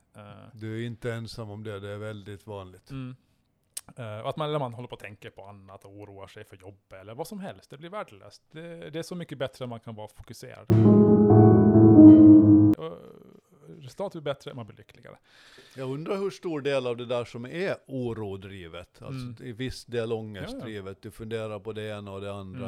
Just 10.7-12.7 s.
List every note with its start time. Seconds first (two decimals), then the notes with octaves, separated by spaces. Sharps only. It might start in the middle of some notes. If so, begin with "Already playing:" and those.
Already playing: A2 F#3
10.85 G#3
11.08 G#3
11.30 A2 F#4
11.52 G#3 E4
11.74 A2 E4
11.95 G#2 D#4
12.17 G#2
12.39 G#2